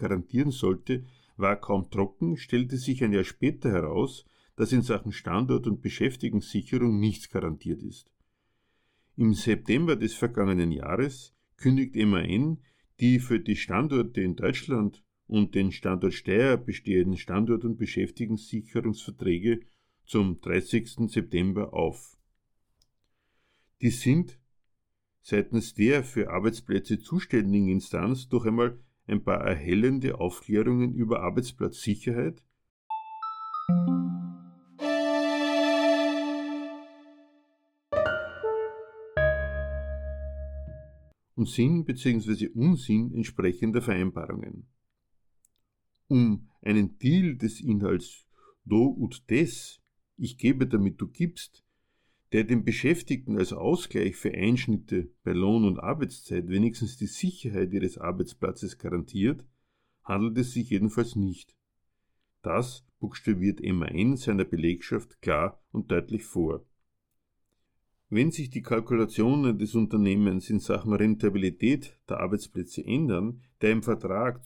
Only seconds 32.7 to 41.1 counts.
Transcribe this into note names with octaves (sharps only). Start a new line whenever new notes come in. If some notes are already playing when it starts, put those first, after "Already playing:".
A5
E6
D#6
F3
C4
D4 D5 E5 A5
D5 D#5
F6 F#6
A4
C#2 D#5 G#6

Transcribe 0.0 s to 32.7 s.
garantieren sollte, war kaum trocken, stellte sich ein Jahr später heraus, dass in Sachen Standort- und Beschäftigungssicherung nichts garantiert ist. Im September des vergangenen Jahres kündigt MAN die für die Standorte in Deutschland und den Standort Steyr bestehenden Standort- und Beschäftigungssicherungsverträge zum 30. September auf. Die sind seitens der für Arbeitsplätze zuständigen Instanz durch einmal ein paar erhellende Aufklärungen über Arbeitsplatzsicherheit